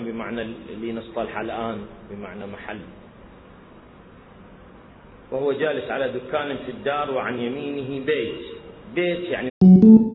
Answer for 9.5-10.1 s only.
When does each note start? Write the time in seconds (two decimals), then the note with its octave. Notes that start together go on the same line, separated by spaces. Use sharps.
9.61 F#3
9.82 A3